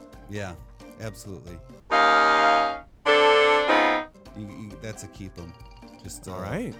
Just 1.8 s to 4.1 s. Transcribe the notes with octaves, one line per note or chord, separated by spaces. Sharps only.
D#2 C#4 D#4 F5
D3 C4 D4 A4
C#3 B3 C4 D#4 F4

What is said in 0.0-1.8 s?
Yeah, absolutely.